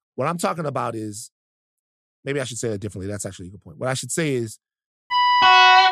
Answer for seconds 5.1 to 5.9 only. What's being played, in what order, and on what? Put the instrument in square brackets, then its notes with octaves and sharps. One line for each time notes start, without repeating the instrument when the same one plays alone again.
[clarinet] B5
[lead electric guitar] F#4